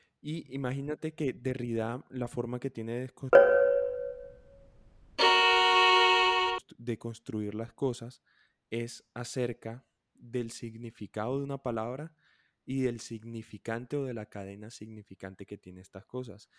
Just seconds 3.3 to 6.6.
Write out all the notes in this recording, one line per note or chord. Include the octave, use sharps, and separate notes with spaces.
B4 C#5
F#4 A#4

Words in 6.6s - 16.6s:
de construir las cosas es acerca del significado de una palabra y del significante o de la cadena significante que tiene estas cosas.